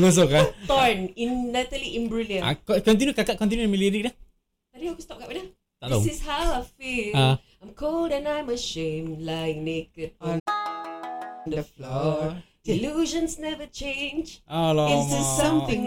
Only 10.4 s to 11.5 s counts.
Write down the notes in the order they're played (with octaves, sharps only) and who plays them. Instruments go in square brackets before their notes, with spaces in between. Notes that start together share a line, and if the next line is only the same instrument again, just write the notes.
[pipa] G#3 G#4
E3
E3
B3
G#3